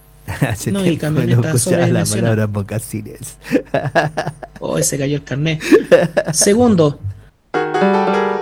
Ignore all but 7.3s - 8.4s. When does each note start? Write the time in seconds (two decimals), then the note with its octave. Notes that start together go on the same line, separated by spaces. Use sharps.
7.54 D#3 F#4 G#4
7.74 F#4 G#4
7.81 G3
7.93 G4 A4
8.07 G3
8.13 G#4 A#4